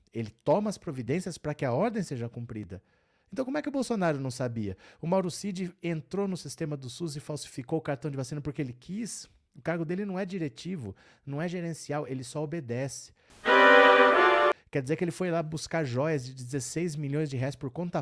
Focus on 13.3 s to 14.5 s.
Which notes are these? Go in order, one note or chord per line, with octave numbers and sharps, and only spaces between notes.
C4 C#4 G4 B4 D5 D#5
F4 F#4 G#4 A4 D5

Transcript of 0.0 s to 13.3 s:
Ele toma as providências para que a ordem seja cumprida. Então, como é que o Bolsonaro não sabia? O Mauro Cid entrou no sistema do SUS e falsificou o cartão de vacina porque ele quis. O cargo dele não é diretivo, não é gerencial, ele só obedece.